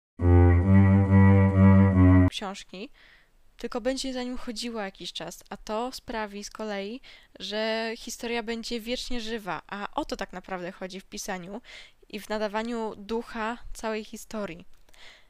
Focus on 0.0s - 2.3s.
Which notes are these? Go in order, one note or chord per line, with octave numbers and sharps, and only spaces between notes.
F2
G2
G2
G2
F#2